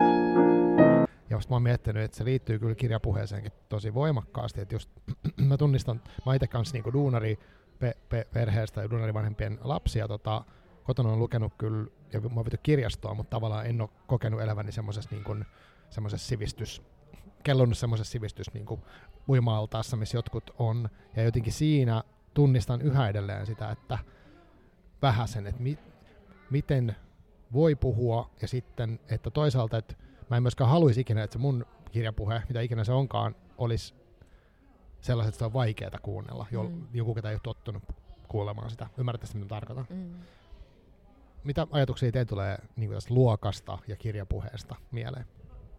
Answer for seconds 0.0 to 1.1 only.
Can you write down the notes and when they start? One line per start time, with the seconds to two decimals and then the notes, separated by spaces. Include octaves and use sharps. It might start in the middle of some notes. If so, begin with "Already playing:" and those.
Already playing: F3 A#3 D4 G#5
0.35 F3 A#3 D4
0.77 C3 E3 A3 D#5